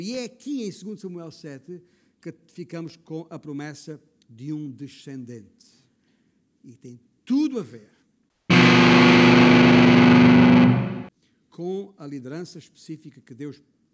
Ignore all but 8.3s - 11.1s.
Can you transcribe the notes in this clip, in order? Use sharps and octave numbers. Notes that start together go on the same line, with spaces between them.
B2 F3